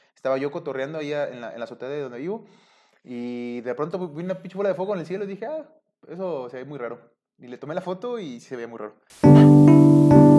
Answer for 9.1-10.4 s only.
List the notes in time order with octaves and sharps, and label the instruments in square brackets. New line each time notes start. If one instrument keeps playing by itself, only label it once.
[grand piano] D3 G3 B3 [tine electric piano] D4
[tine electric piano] E4
[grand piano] D3 G3 B3 [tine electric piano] D4